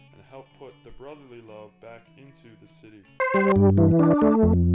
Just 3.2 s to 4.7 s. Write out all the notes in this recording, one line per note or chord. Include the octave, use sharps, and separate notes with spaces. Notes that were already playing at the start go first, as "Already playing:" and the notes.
Already playing: C5
G3
G2
E3
D4
A3
F2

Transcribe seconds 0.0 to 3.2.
and help put the brotherly love back into the city